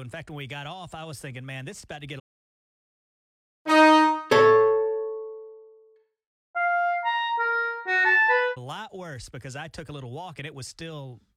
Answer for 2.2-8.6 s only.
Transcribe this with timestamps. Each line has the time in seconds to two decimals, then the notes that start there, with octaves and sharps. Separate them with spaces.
3.68 D#4
4.31 A4 C#5
6.56 F5
7.05 A#5
7.39 A#4
7.87 F#4
8.05 A5
8.29 B4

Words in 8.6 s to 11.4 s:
a lot worse because I took a little walk and it was still